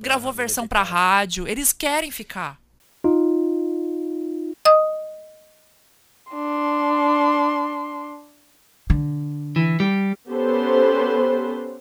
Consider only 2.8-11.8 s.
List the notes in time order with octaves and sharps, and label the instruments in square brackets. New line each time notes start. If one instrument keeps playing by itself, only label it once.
[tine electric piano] D#4 F4
[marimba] D#5 D#6
[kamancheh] D4 C6
[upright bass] D3
[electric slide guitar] E3
G3
[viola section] B3 C#4 G4 A4 B4 C5